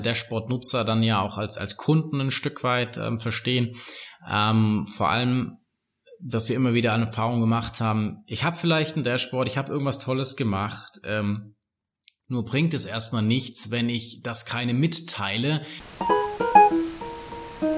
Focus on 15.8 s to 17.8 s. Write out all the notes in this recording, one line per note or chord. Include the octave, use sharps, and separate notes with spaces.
A#5
G#4 B4 B5
A#4 B4 A#5
G#4 G#5
E4
A#4
A#4
D#4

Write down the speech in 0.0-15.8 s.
Dashboard-Nutzer dann ja auch als, als Kunden ein Stück weit ähm, verstehen. Ähm, vor allem, dass wir immer wieder eine Erfahrung gemacht haben, ich habe vielleicht ein Dashboard, ich habe irgendwas Tolles gemacht, ähm, nur bringt es erstmal nichts, wenn ich das keine mitteile,